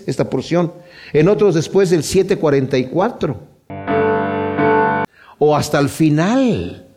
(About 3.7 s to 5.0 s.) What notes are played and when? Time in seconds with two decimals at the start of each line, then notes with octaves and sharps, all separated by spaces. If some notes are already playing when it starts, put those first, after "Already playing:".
Already playing: G2 D3
3.87 G2 D3 A3
4.58 G2 D3 A3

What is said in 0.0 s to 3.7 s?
esta porción, en otros después del 744,